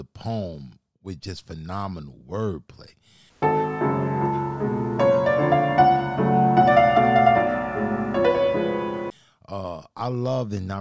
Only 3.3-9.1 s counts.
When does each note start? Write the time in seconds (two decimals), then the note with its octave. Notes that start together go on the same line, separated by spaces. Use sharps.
3.42 G#1 A4
3.81 F#2 C#3 G#3
4.21 C#2
4.60 B2 G#3
4.99 F#1 C#5
5.26 D5
5.38 F2 D3
5.52 F5
5.78 C#2 F#5
6.17 C#3 F#3 A3
6.57 B1 F#5
6.67 D5
6.77 F5
6.96 B2 A3 F5
7.16 F5
7.26 F5
7.35 B1 D5
7.75 A2 G#3
8.14 F2 C#5
8.24 B4
8.35 C#5
8.54 F3 G#3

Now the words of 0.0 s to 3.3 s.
poem with just phenomenal wordplay.